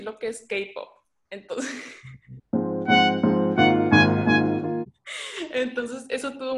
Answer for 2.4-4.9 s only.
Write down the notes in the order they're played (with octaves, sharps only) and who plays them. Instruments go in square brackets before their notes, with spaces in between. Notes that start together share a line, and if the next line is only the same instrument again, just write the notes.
[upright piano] G#2 F3 G#3 C4
[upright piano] G#2 F3 G#3 C4 [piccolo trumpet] F#5
[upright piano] G#2 F3 G#3 C4
[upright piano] G#1 G#2 D#3 A#3 F4 [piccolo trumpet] F#5
[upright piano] G#1 G#2 D#3 A#3 F4 [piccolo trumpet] G#5
[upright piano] G#1 G#2 D#3 A#3 F4 [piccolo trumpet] G#5
[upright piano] D#3 A#3 F4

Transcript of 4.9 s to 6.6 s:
entonces, eso tuvo